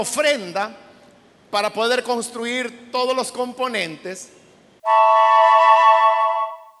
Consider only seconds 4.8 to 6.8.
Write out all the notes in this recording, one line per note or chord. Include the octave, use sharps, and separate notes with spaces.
E5 A5 B5 C#6